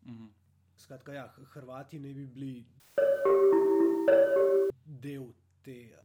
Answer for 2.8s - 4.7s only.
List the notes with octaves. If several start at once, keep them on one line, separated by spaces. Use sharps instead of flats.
C#5
G4
E4
E4
C#5
G4